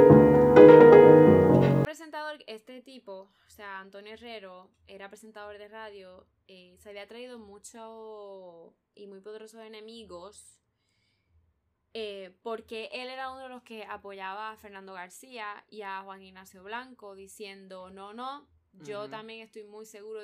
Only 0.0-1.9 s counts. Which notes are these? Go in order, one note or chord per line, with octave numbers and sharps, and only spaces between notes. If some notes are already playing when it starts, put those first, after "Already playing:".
Already playing: D3 B3 G#4 A#4 B4
D2
B3
D#3 G#4 B4
A#4
B3 A#4
G#4
D#3
F#2
F#1